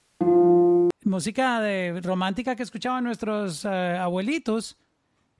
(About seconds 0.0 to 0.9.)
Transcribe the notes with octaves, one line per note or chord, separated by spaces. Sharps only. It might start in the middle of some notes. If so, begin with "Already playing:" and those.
F3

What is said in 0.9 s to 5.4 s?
Música de romántica que escuchaban nuestros eh, abuelitos